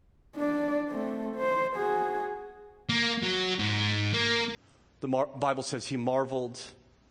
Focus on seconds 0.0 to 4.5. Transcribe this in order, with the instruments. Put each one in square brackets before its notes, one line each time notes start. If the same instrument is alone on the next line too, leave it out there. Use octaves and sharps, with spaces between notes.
[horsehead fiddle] D4 D5
A3 C4
C5
F#4 G#4
[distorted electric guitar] A#3
F#3
G#2
A#3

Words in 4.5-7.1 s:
The Mar- Bible says he marveled